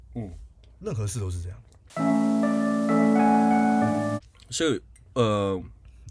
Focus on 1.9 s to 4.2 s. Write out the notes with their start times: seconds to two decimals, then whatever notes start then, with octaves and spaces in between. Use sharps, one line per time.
1.97 E3 A3 C#4 E5
2.43 D5
2.89 E3 A3 C#4 E5
3.16 F#5
3.19 G#5
3.51 F#5
3.81 A2 G#3 D4 D5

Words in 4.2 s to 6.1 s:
所以。呃，